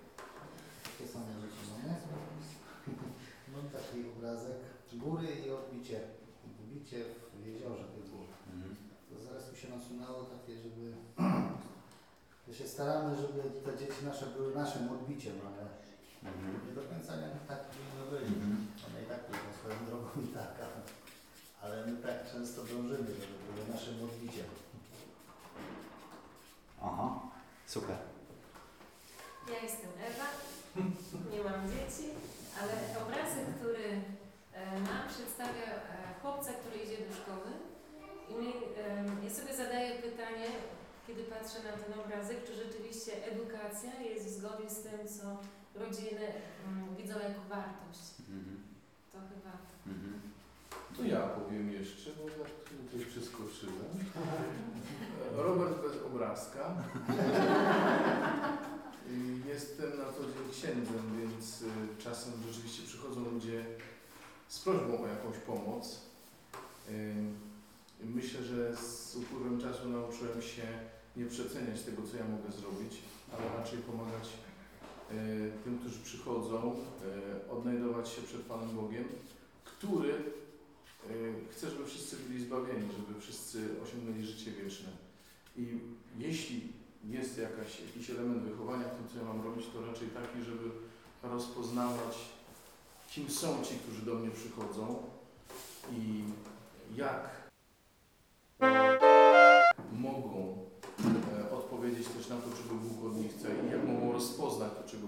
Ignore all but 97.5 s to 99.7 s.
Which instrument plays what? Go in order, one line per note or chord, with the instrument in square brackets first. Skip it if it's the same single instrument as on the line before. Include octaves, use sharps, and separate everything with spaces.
[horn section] A2 C4
[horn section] D4 C5 D#5 [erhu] A4
[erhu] F5